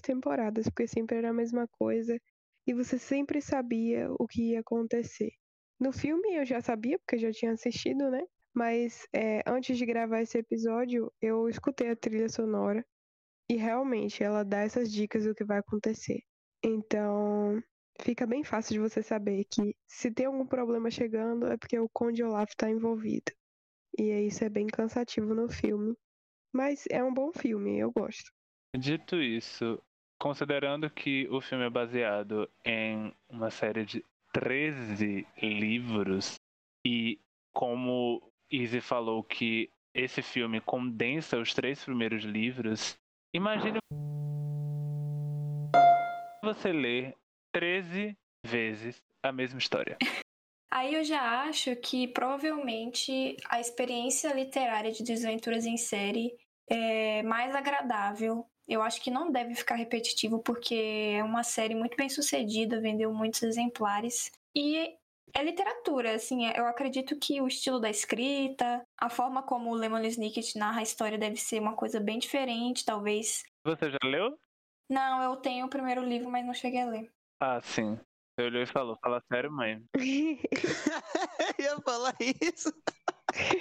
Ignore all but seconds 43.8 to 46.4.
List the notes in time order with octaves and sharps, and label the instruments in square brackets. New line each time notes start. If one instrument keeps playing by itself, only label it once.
[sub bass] D3
[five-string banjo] F5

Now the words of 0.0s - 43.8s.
temporadas, porque sempre era a mesma coisa e você sempre sabia o que ia acontecer. No filme eu já sabia, porque já tinha assistido, né? Mas é, antes de gravar esse episódio, eu escutei a trilha sonora e realmente ela dá essas dicas do que vai acontecer. Então fica bem fácil de você saber que se tem algum problema chegando é porque o Conde Olaf está envolvido. E aí isso é bem cansativo no filme. Mas é um bom filme, eu gosto. Dito isso, considerando que o filme é baseado em uma série de 13 livros e como Izzy falou que esse filme condensa os três primeiros livros, imagine